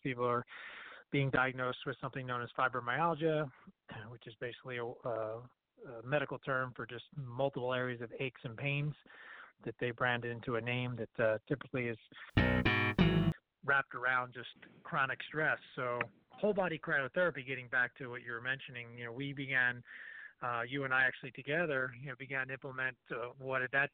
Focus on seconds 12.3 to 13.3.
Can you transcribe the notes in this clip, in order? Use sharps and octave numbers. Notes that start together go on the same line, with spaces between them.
B1 F#2
G#2 B2
G#1 E3 F#3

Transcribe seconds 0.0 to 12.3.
People are being diagnosed with something known as fibromyalgia, which is basically a, uh, a medical term for just multiple areas of aches and pains that they branded into a name that uh, typically is